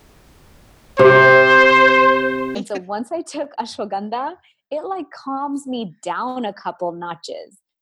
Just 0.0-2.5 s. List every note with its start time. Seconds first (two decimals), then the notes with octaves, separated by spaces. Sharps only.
0.99 C3 C5